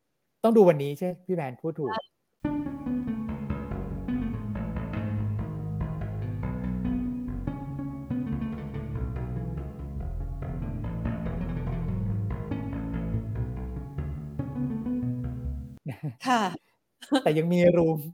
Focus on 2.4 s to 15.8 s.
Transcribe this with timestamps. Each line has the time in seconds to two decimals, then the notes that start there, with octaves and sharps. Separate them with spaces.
2.44 D3 D4
2.65 D2 C#4
2.86 D2 B3
3.07 C#3 A3
3.28 C#2
3.49 C#2
3.71 F#1
3.91 C#3
4.08 F#1 B3
4.21 A3
4.33 A2 G#3
4.54 A1
4.75 A1
4.96 G#2 A3
5.17 G#1
5.38 G#1
5.59 G#2
5.80 G#1
6.01 G#1
6.21 B2
6.42 B1
6.63 B1
6.85 F#1 B3
7.05 C#3
7.27 F#1
7.47 C#3 C#4
7.69 D2
7.79 C#4
7.89 D2
8.10 C#3 B3
8.26 A3
8.32 C#2
8.41 A3
8.52 C#2
8.58 D3
8.74 A2 D3
8.94 B1
9.15 B1
9.36 C#3 E3
9.57 C#2
9.79 C#2
9.99 E1
10.20 C#3
10.41 E1
10.62 A2 D3
10.83 A1
11.04 A1
11.25 E1 E3
11.41 F#3
11.46 B2 E3
11.56 D3
11.66 E1
11.72 D3
11.88 G#2 F#3
12.09 G#1
12.29 G#1
12.51 A2 C#4
12.72 A1
12.93 A1
13.13 A2
13.35 B1
13.56 B1
13.76 C#3
13.98 D2
14.18 D2
14.39 C#3 C#4
14.55 B3
14.60 D2
14.70 A3
14.81 D2 B3
15.02 B2
15.23 C#2
15.44 C#2